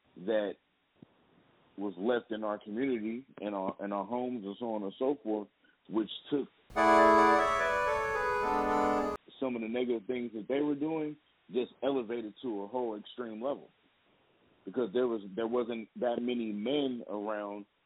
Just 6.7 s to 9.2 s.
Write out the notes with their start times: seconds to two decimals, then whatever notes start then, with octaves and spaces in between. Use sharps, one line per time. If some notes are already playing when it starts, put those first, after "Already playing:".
6.76 A3 E4 G#4 D5 F#5
7.17 D5 F#5
7.34 D5
7.38 C#5 E5
7.59 B4 D5
7.86 A4 C#5
8.14 G#4 B4
8.41 G#3 B3 D4 A4
8.69 A4
8.97 G#4